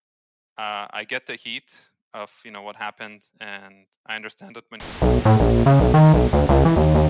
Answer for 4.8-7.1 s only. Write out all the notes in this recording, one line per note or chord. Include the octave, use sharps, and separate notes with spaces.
B1
A2
A#1
C#3
B1
D#3
B1
D2
C#2
E3
D#2
D#2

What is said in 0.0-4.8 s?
Uh, I get the heat of you know what happened, and I understand that when